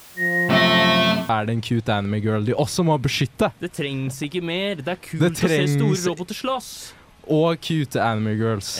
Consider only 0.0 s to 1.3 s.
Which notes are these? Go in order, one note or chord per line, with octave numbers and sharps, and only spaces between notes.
F3 A#6
F#2 C3 A3 E5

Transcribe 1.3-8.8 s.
er det en cute anime girl de også må beskytte. Det trengs ikke mer. Det er kult Det å se store roboter slåss. Og cute anime girls.